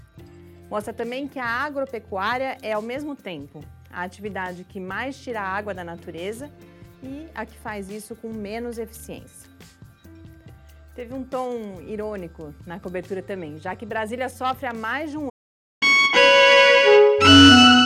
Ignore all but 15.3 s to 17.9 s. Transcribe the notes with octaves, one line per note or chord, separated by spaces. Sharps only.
C#6
B4 C#5
G#4
F#2 E6 F#6
B3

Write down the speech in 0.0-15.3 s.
Mostra também que a agropecuária é, ao mesmo tempo, a atividade que mais tira água da natureza e a que faz isso com menos eficiência. Teve um tom irônico na cobertura também, já que Brasília sofre há mais de um